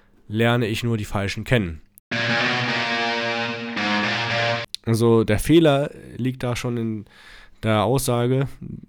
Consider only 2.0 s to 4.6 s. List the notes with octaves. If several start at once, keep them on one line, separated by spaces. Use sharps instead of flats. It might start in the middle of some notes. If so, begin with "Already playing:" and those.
A#2
A#2
B2
A#2
G#2
A#2
A#2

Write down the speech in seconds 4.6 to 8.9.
Also der Fehler liegt da schon in der Aussage,